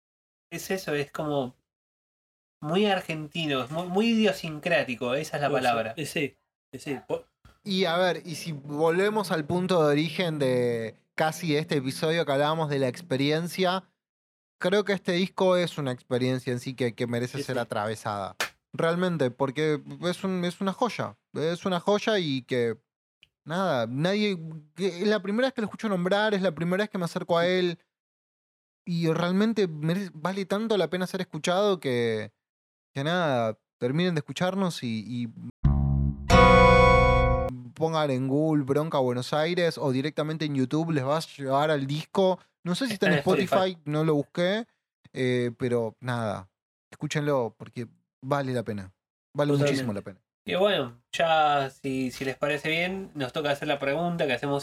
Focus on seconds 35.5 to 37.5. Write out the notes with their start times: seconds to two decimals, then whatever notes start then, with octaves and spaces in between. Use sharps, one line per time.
35.65 C#2
36.30 D1 B1 F3 F#3 B3 B4 C#6